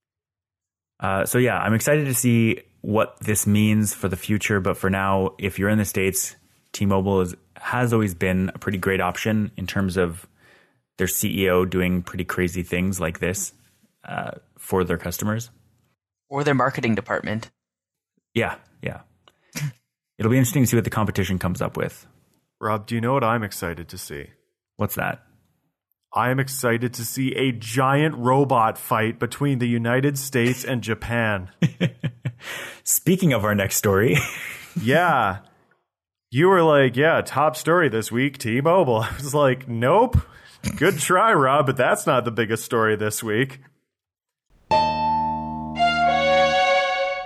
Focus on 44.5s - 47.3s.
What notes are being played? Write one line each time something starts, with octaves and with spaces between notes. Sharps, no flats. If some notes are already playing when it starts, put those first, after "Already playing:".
D#2 D#5 A5
F5
C#5 F#5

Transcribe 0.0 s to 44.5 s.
Uh, so yeah, I'm excited to see what this means for the future. But for now, if you're in the states, T-Mobile is, has always been a pretty great option in terms of their CEO doing pretty crazy things like this uh, for their customers. Or their marketing department. Yeah, yeah. It'll be interesting to see what the competition comes up with. Rob, do you know what I'm excited to see? What's that? I am excited to see a giant robot fight between the United States and Japan. Speaking of our next story, yeah. You were like, yeah, top story this week, T Mobile. I was like, nope. Good try, Rob, but that's not the biggest story this week.